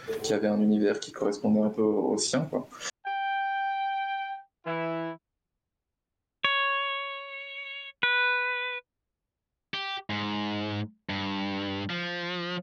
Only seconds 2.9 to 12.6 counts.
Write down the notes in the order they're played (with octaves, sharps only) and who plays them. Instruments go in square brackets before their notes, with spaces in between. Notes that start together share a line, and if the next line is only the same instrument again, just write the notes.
[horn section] G5
E3 E4
[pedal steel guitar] C#5
B4
[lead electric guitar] G4
G#2
G2
F3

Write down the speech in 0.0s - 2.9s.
qui avait un univers qui correspondait un peu au, au sien, quoi.